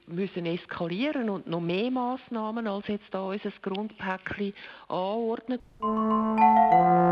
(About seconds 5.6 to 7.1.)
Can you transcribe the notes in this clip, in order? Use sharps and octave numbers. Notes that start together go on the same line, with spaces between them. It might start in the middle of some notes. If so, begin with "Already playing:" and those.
A3 C6
C#6
C6
A5
F#5
F5
F3 F#5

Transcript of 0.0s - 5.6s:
müssen eskalieren und noch mehr Massnahmen als jetzt da unser Grundpäckchen anordnen.